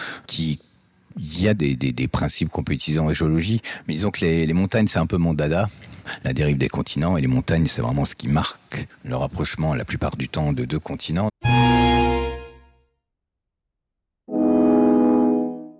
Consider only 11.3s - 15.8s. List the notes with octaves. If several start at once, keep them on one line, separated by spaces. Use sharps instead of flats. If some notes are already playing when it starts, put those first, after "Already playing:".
C2 B2 B3 F4 A#4 G#5
E3 G#3 B3 D#4 G#4